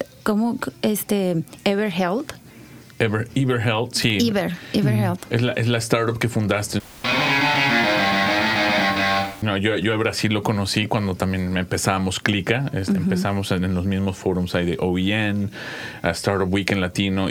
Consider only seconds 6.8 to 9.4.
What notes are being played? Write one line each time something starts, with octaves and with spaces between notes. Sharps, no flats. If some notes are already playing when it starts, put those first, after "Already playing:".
B2
C3
D3
C#3
D3
C#3
A#2
G#2
G2
G2
G#2
A2
G#2
G#2
G2
G2